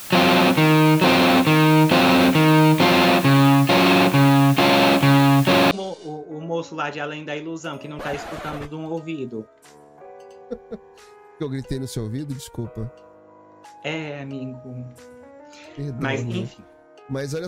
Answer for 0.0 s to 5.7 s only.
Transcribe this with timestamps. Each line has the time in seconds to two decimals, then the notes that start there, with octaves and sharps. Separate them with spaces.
0.12 F#3 C4 F4
0.57 D#3
1.01 F#3 C4 F4
1.47 D#3
1.91 F#3 C4 F4
2.35 D#3
2.80 F#3 C4 F4
3.24 C#3
3.69 F#3 C#4 F4
4.14 C#3
4.58 F#3 C#4 F4
5.03 C#3
5.47 F#3 C#4 F4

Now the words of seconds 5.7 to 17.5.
mo o, o, moço lá de Além da Ilusão, que não tá escutando de um ouvido. Eu gritei no seu ouvido? Desculpa. É, amigo. Perdão, Mas, né? Mas olha